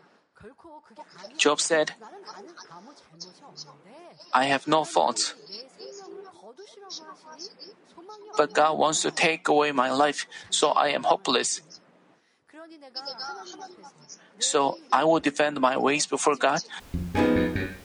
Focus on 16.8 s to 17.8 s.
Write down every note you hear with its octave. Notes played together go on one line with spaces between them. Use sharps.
F2
F#2 F3 B3 D#4 G#4
F2
F#2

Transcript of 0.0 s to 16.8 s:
Job said, I have no faults. But God wants to take away my life, so I am hopeless. So I will defend my ways before God.